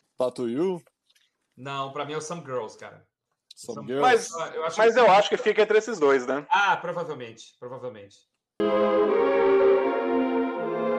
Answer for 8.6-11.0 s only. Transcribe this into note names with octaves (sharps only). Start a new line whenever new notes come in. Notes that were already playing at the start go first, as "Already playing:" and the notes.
Already playing: G#3 E4 G#4 C5
C#4 G4 A#4 C#5
C4 F4 A#4
E3 A#3 F4 G#4 C5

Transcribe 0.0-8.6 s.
Tattoo You? Não, pra mim é o Some Girls, cara. Some, Some Girls. Mas, eu acho, mas que... eu acho que fica entre esses dois, né? Ah, provavelmente, provavelmente.